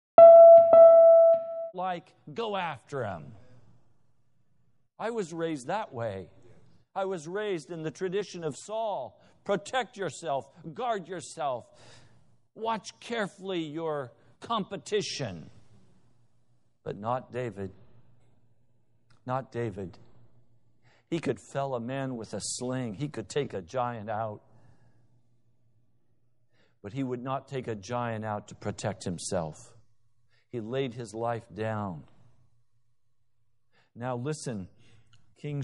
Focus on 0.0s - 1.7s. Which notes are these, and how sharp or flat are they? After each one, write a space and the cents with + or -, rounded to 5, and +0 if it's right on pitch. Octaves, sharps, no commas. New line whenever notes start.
E5 +25
E5 +10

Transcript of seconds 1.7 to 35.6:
like, go after him. I was raised that way. I was raised in the tradition of Saul. Protect yourself, guard yourself, watch carefully your competition. But not David. Not David. He could fell a man with a sling, he could take a giant out. But he would not take a giant out to protect himself. He laid his life down. Now, listen, King